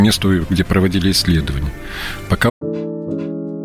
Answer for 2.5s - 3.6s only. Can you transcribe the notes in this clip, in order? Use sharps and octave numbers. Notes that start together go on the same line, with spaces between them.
E3 A3 D4
E3 G#3 C#4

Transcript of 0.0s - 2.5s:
месту, где проводили исследования. Пока